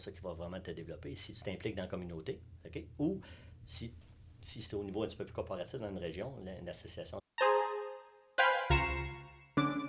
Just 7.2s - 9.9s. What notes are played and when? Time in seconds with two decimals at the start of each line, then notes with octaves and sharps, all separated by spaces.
7.38 G#4 C5 A5 A#5
8.38 B4 C5 F5 G5 G#5 B5
8.70 C#2 F4 A#5 C#6 C7 E7
9.57 D3 C#4 D4 D6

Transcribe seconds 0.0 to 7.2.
ça qui va vraiment te développer. Si tu t'impliques dans la communauté, OK? Ou si, si c'est au niveau un petit peu plus corporatif dans une région, la- une association